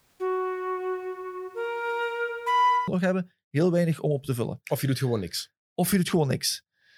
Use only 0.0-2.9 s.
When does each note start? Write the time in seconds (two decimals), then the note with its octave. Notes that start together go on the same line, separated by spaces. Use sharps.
0.20 F#4
1.55 A#4
2.46 B5